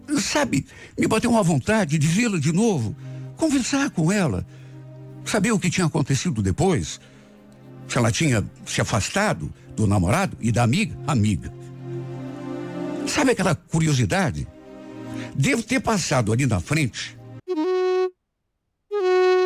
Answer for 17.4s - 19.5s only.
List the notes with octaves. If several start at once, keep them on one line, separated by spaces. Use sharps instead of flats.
F#4
D#4
F#4
G#4
F#4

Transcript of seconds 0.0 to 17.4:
sabe, me bateu uma vontade de vê-la de novo, conversar com ela, saber o que tinha acontecido depois. Se ela tinha se afastado do namorado e da amiga, amiga. Sabe aquela curiosidade? Devo ter passado ali na frente